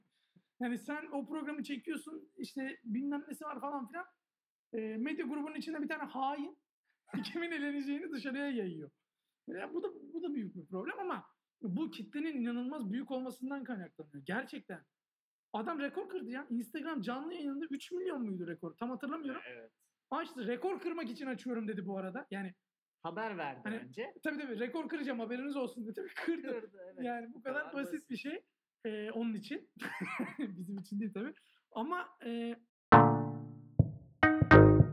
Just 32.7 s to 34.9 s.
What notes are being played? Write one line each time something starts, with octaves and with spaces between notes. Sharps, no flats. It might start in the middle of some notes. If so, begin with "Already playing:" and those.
A#2 D3 A3
D#4 F#5
G#1 D#3 D#4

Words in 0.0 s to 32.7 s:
yani sen o programı çekiyorsun işte bilmem nesi var falan filan Ee, medya grubunun içinde bir tane hain kimin eleneceğini dışarıya yayıyor. Ya bu da bu da büyük bir problem ama bu kitlenin inanılmaz büyük olmasından kaynaklanıyor. Gerçekten. Adam rekor kırdı ya. Instagram canlı yayınında 3 milyon muydu rekor? Tam hatırlamıyorum. Evet. Açtı. Rekor kırmak için açıyorum dedi bu arada. Yani Haber verdi Hani- önce. Tabii tabii rekor kıracağım haberiniz olsun dedi. Tabii kırdı. Kırdı evet. Yani bu kadar, kadar basit, basit. bir şey ee, onun için. Bizim için değil tabii. Ama e,